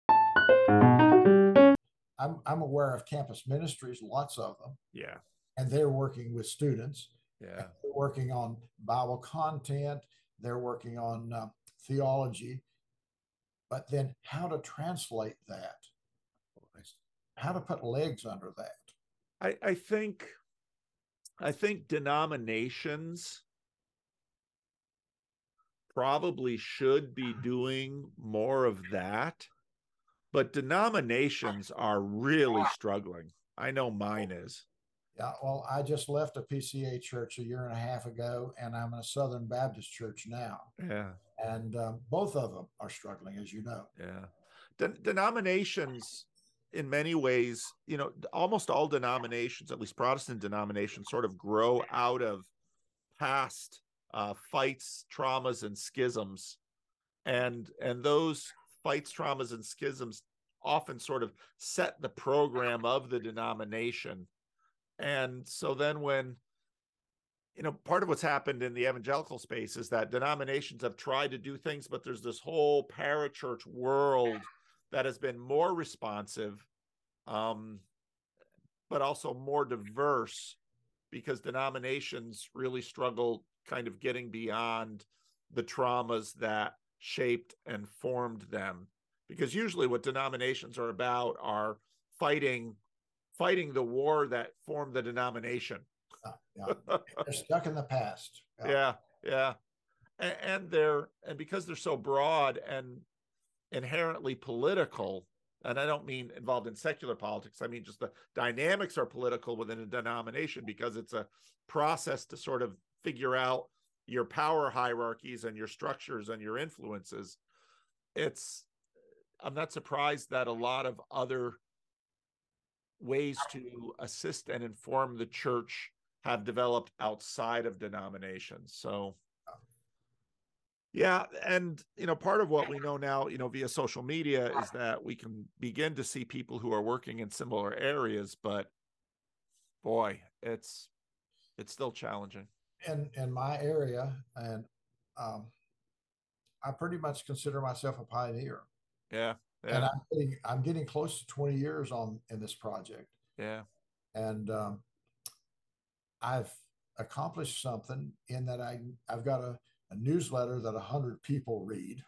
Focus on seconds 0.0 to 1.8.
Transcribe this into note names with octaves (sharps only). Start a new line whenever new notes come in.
A5
F#6
C5
G#2
B2
D#4
F#4
G3
C#4